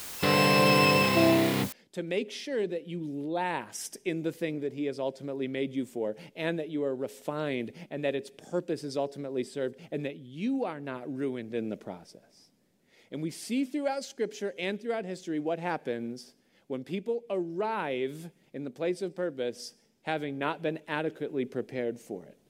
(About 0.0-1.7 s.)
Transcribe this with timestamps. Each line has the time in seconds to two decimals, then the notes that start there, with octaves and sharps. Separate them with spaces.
0.23 C2 G2 D3 C5 E7
1.15 E4